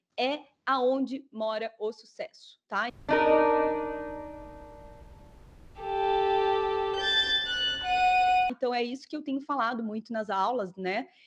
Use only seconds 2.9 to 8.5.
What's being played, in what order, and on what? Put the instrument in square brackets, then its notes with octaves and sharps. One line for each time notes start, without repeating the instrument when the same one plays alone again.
[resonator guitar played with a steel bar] D4 D#4 A#4
[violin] G4 A4
G6 A6
F#6
F#5 D#7